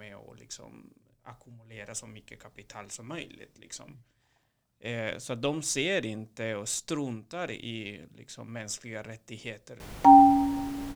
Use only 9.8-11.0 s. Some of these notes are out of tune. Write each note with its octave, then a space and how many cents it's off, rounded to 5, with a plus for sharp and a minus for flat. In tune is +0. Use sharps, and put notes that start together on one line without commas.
C#4 +20 G5 +0 A#5 +0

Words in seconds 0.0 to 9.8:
är att liksom ackumulera så mycket kapital som möjligt. Liksom. Eh, så de ser inte och struntar i liksom, mänskliga rättigheter,